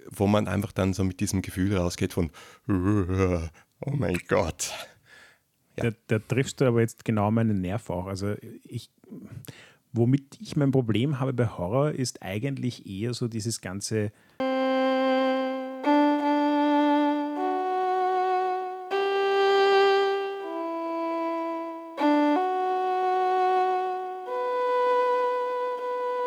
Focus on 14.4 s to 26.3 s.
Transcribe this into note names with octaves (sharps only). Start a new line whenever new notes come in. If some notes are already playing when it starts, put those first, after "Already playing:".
Already playing: C4
D4
D4
F#4
G4
E4
D4
F#4
B4
B4